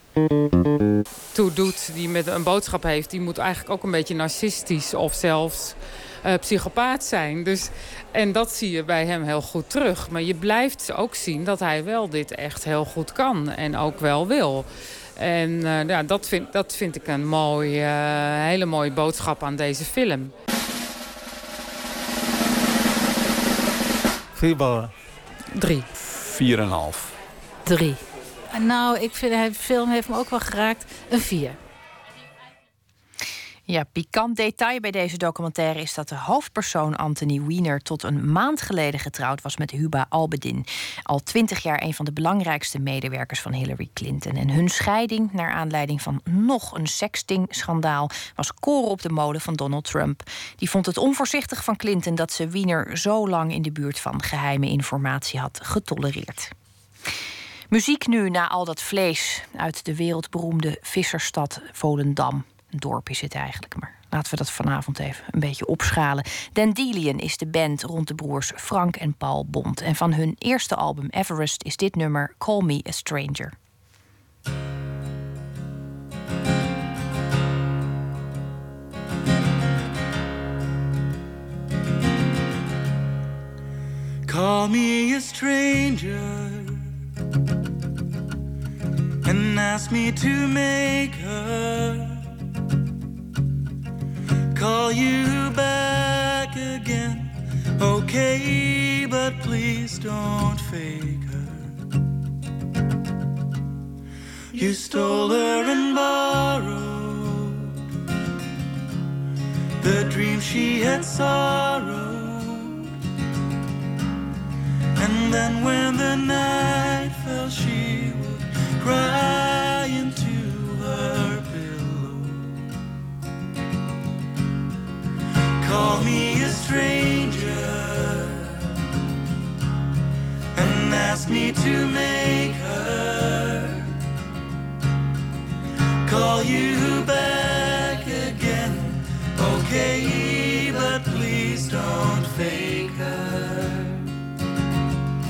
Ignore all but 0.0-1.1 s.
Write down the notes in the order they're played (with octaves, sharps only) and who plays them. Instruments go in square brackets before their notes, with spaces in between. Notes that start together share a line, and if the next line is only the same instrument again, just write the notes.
[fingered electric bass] D#3
D3
F2
D3
G#2